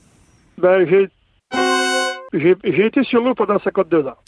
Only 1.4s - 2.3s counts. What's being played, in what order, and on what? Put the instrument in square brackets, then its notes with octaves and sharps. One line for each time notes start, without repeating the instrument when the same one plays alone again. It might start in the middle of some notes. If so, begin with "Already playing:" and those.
[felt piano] C4 F#4 [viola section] C5 [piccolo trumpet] F#5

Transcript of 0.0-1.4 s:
Ben, j'ai.